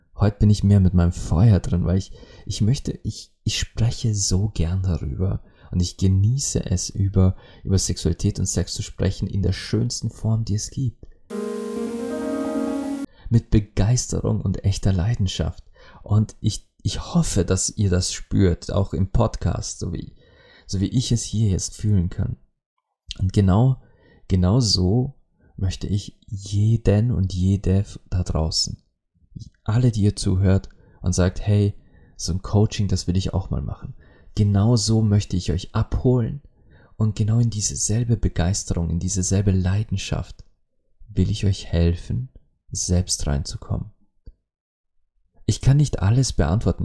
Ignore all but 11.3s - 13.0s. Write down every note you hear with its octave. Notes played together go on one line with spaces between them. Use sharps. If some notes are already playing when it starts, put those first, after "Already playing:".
Already playing: G3 G#3 A#3
A#3
A#3
C4
D#4
C#4
D#4
C#4
A#3
C#4
C#4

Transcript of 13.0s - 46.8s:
Mit Begeisterung und echter Leidenschaft. Und ich, ich hoffe, dass ihr das spürt, auch im Podcast, so wie, so wie ich es hier jetzt fühlen kann. Und genau, genau so möchte ich jeden und jede da draußen, alle, die ihr zuhört und sagt, hey, so ein Coaching, das will ich auch mal machen. Genau so möchte ich euch abholen und genau in diese selbe Begeisterung, in diese selbe Leidenschaft will ich euch helfen, selbst reinzukommen. Ich kann nicht alles beantworten.